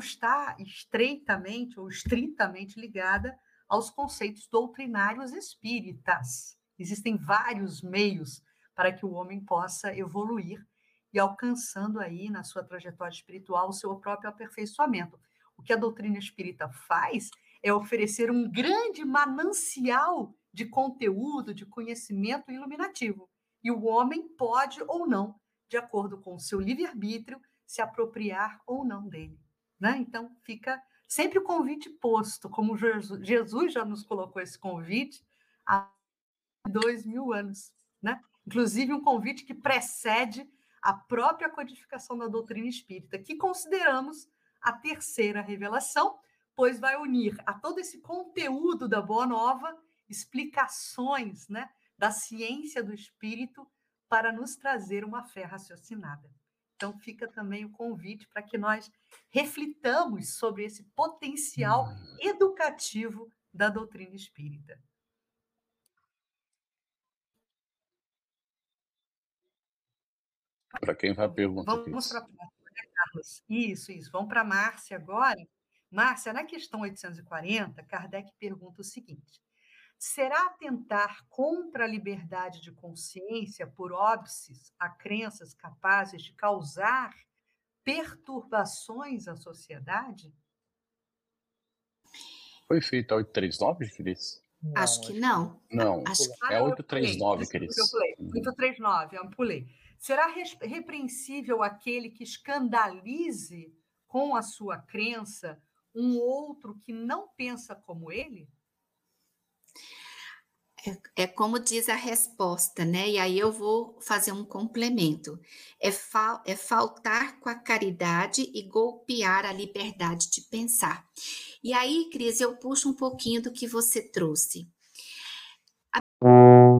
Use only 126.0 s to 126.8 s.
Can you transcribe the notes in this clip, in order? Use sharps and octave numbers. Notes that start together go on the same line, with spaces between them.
B2